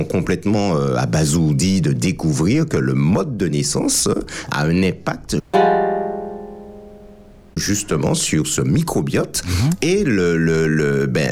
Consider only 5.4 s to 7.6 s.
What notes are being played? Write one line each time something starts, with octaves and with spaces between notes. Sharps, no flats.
F3 G3 G#3 F#4